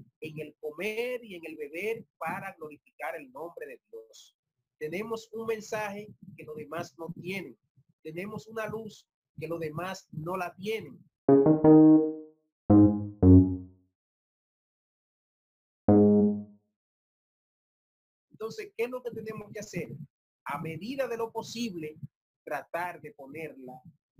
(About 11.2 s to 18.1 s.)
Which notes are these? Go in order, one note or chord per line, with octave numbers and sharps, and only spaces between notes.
C#3
D#3
D#3
G#2
F#2
G#2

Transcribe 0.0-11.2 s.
en el comer y en el beber para glorificar el nombre de Dios. Tenemos un mensaje que los demás no tienen. Tenemos una luz que los demás no la tienen.